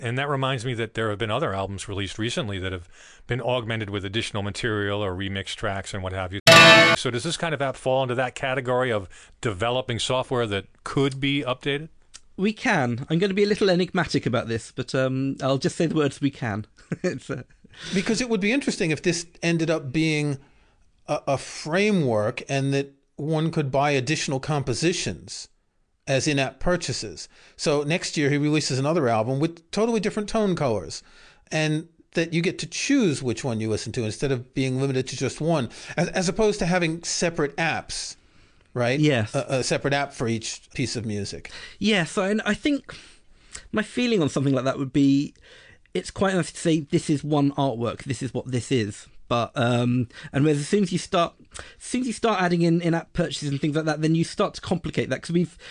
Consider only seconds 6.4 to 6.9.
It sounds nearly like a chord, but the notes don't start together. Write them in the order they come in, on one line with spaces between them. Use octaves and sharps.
E3 D4 A3